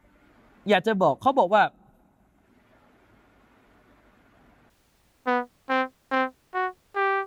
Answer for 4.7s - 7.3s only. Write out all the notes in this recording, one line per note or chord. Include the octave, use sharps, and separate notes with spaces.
B3
C4
C4
F#4
G4